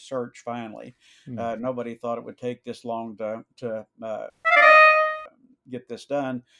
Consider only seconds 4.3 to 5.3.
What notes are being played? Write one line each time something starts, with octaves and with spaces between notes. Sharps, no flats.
E5
F5
D5
D#5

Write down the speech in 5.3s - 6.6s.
get this done,